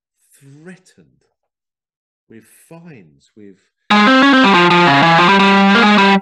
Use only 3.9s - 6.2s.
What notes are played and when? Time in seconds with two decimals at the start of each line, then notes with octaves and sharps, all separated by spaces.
3.91 G#3
4.07 C4
4.23 C#4
4.33 C4
4.44 G3
4.54 F3
4.71 F3
4.87 C#3
5.03 E3
5.18 F3
5.29 G3
5.40 G3
5.75 A#3
5.82 G#3
5.98 G3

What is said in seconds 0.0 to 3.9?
threatened with fines, with